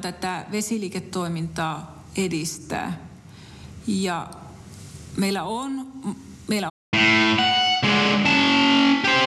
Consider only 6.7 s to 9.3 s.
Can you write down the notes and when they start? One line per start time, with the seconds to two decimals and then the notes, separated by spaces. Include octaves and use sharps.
6.93 A2
7.39 F#5
7.83 D3 G#3
8.25 C#4 A5
9.04 G4 C5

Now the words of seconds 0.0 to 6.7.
tätä vesiliiketoimintaa edistää. Ja meillä on, meillä